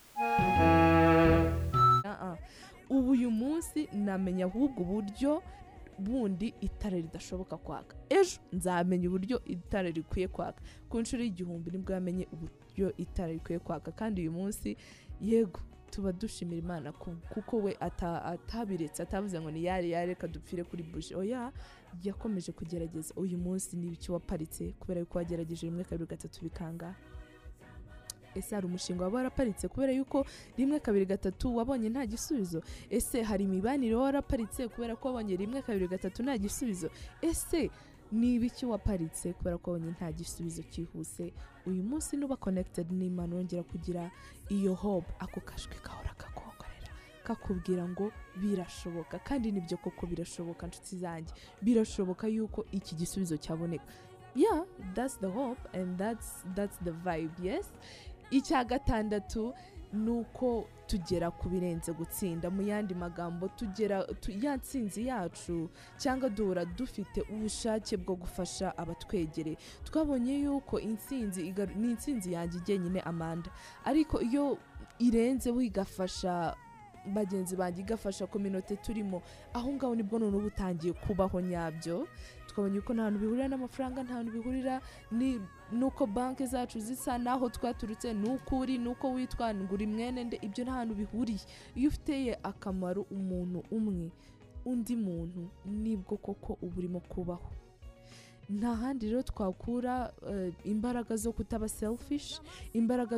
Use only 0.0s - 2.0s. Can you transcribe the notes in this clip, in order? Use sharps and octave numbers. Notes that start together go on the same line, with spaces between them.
A#3 G#5
A#2 F#3
F2 E3
B1 E2
B2 E6